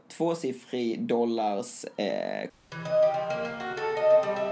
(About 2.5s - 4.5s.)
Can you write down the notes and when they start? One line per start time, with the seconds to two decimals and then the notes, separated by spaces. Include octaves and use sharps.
2.72 E3
2.85 D#5
3.02 G4
3.14 F3
3.30 A#3
3.45 A#3
3.60 F#4
3.77 A4
3.97 D#5
4.10 C4
4.23 G3
4.36 E5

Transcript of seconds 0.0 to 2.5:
tvåsiffrig dollars eh,